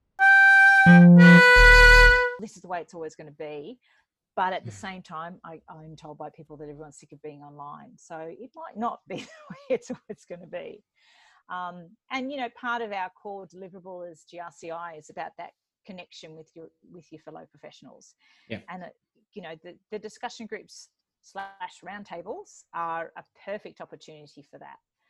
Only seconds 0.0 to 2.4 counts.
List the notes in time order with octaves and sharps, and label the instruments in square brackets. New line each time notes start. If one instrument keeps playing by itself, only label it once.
[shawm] G5
[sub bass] F3
[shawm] B4
[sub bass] D#1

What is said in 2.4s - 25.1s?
this is the way it's always going to be. But at the hmm. same time, I, am told by people that everyone's sick of being online. So it might not be the way it's always going to be. Um, and, you know, part of our core deliverable as GRCI is about that connection with your with your fellow professionals. Yeah. And, you know, the, the discussion groups slash roundtables are a perfect opportunity for that.